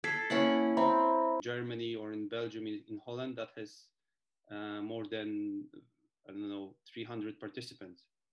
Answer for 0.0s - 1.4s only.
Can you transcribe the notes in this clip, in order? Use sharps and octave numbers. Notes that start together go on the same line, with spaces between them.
A4 G#6 B6 C7
A#3 C#4 E4 F#5
C4 E5 A#5 B5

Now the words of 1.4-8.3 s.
Germany or in Belgium, in, in Holland, that has uh, more than, I don't know, 300 participants.